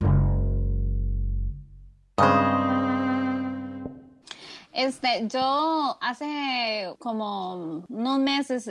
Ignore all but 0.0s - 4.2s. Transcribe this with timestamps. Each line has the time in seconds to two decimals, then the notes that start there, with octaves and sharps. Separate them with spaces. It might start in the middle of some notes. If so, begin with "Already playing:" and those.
0.01 F#1 G#3
2.18 G2 C#3 G#3 C4 C5 D#5